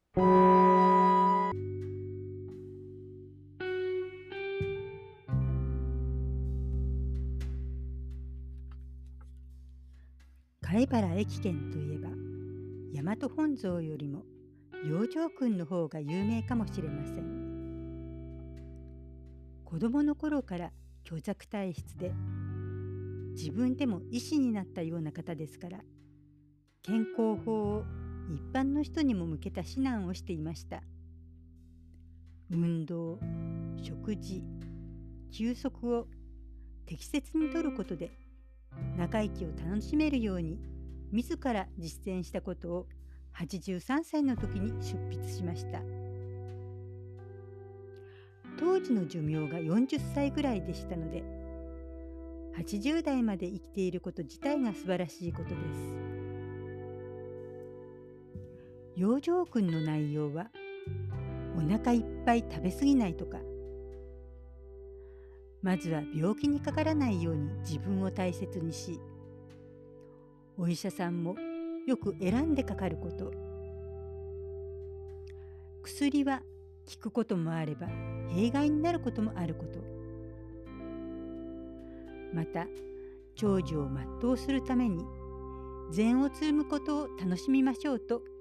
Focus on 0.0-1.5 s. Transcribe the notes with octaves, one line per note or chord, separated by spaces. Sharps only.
F#3 G#3 B5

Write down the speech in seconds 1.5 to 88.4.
貝原駅県といえば大和本草よりも養生君の方が有名かもしれません。子供の頃から虚弱体質で自分でも医師になったような方ですから健康法を一般の人にも向けた指南をしていました運動食事休息を適切にとることで長生きを楽しめるように自ら実践したことを 83歳の時に出筆しました。時の寿命が40歳ぐらいでしたので 80代まで生きていること自体が素晴らしいことです。養生訓の内容はお腹いっぱい食べ過ぎないとかまずは病気にかからないように自分を大切にしお医者さんもよく選んでかかること薬は効くこともあれば弊害になることもあること。また長寿を全うするために禅を積むことを楽しみましょうと